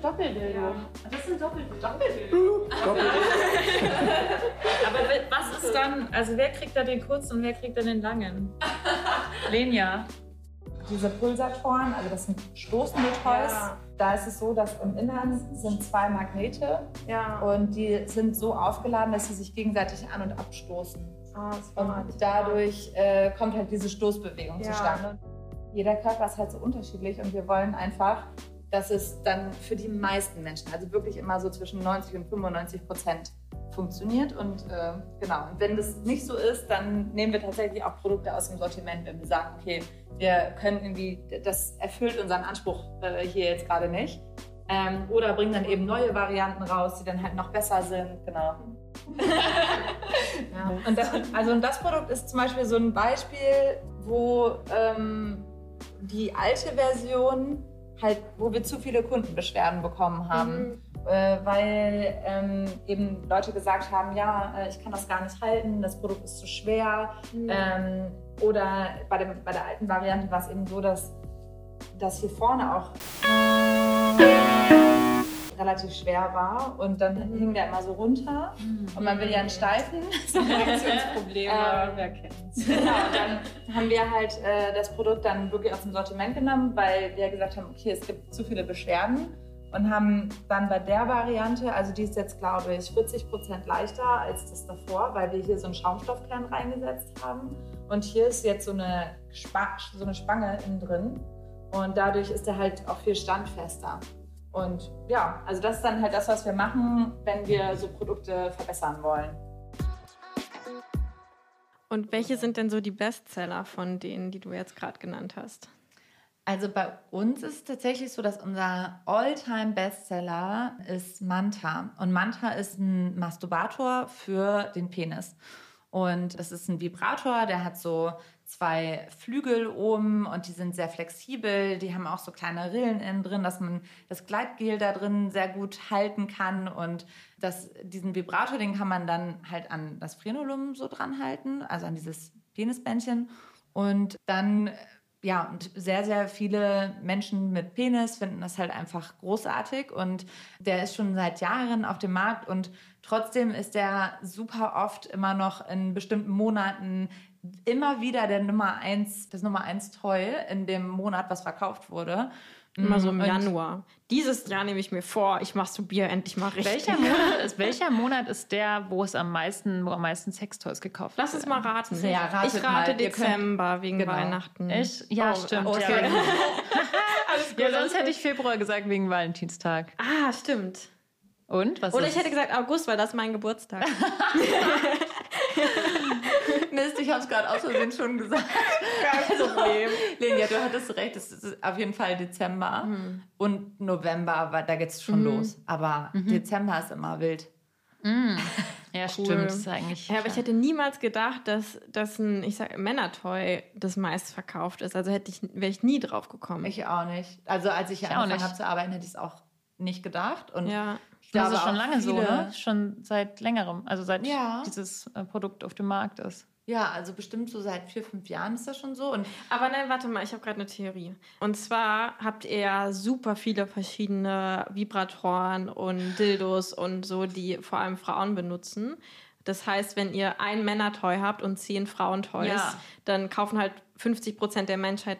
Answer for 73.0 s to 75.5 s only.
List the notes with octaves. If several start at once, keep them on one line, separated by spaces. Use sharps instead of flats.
A3 C#5
B3 E4 F#4 C5 C#5
D#4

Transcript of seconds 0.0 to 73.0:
Doppeldildo. Das sind Doppeldildo. Doppeldildo. Aber was ist dann, also wer kriegt da den kurzen und wer kriegt dann den langen? Lenja. Diese Pulsatoren, also das sind stoßende Toys. Ja. Da ist es so, dass im Innern sind zwei Magnete Ja. und die sind so aufgeladen, dass sie sich gegenseitig an- und abstoßen. Ah. Und dadurch äh, kommt halt diese Stoßbewegung Ja. zustande. Jeder Körper ist halt so unterschiedlich und wir wollen einfach, dass es dann für die meisten Menschen, also wirklich immer so zwischen 90 und 95 Prozent funktioniert. Und äh, genau, und wenn das nicht so ist, dann nehmen wir tatsächlich auch Produkte aus dem Sortiment, wenn wir sagen, okay, wir können irgendwie, das erfüllt unseren Anspruch äh, hier jetzt gerade nicht. Ähm, oder bringen dann eben neue Varianten raus, die dann halt noch besser sind. Genau. Ja. Und das, also und das Produkt ist zum Beispiel so ein Beispiel, wo ähm, die alte Version halt, wo wir zu viele Kundenbeschwerden bekommen haben. Äh, weil ähm, eben Leute gesagt haben, ja, äh, ich kann das gar nicht halten, das Produkt ist zu schwer. Ähm, oder bei, dem, bei der alten Variante war es eben so, dass das hier vorne auch